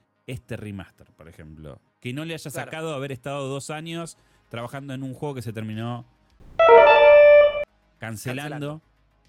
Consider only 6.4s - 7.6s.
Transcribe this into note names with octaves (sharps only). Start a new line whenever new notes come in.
E5
A#4
D5
A5
D5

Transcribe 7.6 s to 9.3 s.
cancelando,